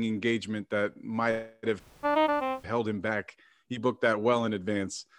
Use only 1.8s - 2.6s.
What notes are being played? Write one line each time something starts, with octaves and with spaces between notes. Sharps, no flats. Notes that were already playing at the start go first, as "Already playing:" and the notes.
D4
D#4
D4
C4